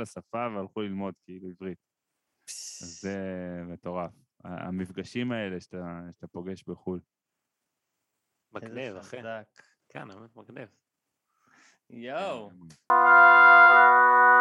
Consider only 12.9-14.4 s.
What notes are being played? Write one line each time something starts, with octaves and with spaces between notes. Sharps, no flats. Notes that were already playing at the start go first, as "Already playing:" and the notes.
Already playing: B3 F4
F5
B3 F#4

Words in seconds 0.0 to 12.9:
השפה והלכו ללמוד כאילו עברית. אז זה מטורף. המפגשים האלה שאתה, שאתה פוגש בחו"ל. מגניב, אחי. כן, האמת מגניב. יואו,